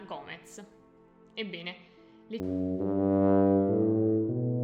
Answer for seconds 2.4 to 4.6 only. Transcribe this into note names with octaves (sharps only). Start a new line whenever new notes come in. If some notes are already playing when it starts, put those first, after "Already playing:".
Already playing: F#2
G2
A2
B2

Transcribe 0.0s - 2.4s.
Gomez. Ebbene, le